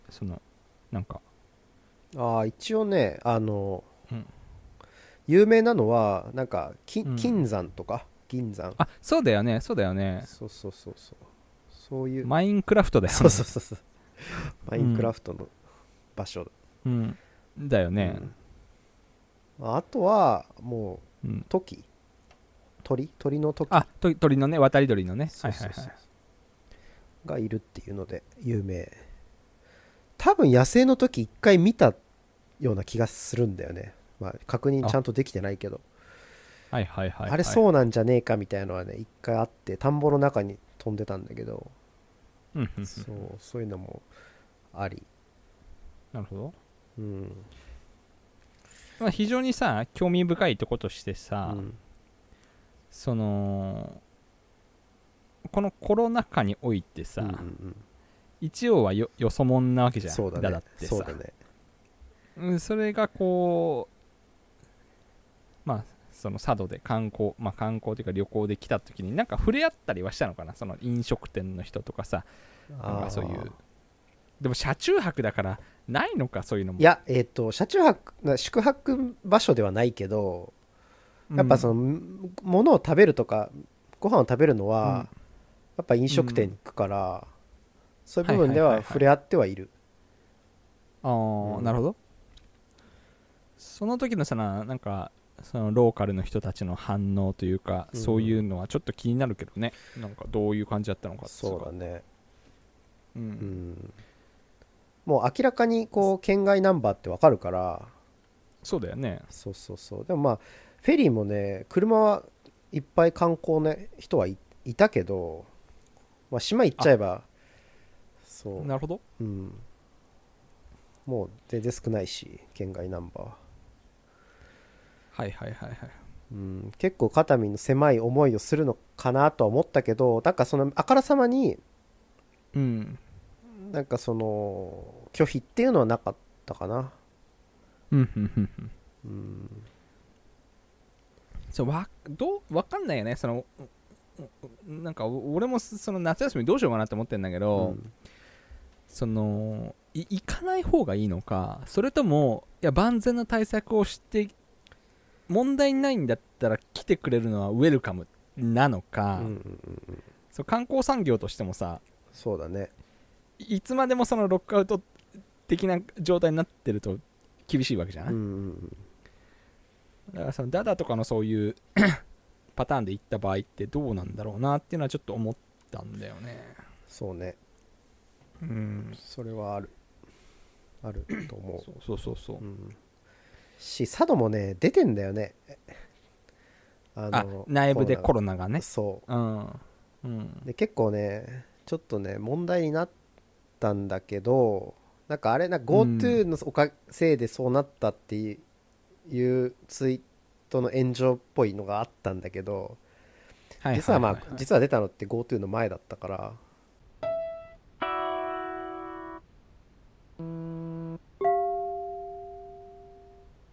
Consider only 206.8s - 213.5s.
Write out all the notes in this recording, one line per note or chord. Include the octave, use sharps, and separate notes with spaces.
E5
E4 F#4 D5 E5
E3
G4 F5